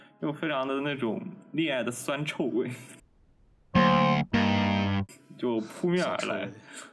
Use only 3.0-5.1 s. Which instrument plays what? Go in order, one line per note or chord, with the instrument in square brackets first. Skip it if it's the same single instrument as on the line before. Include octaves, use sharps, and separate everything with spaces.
[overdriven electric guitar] D2 [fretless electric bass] F#3 A#3 [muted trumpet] C5
[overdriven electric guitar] G2 [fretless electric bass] A#3 [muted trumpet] D#4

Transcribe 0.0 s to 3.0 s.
就非常的那种恋爱的酸臭味